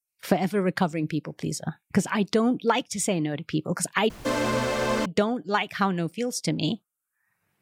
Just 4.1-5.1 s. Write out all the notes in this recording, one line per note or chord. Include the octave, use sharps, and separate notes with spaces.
B2 A3 D4 C5